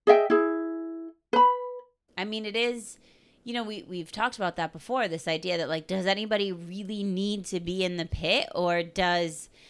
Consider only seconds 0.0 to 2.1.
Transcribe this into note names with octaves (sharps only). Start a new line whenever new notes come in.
G#4 D#5 E5 G5
E4 G#4
B4 B5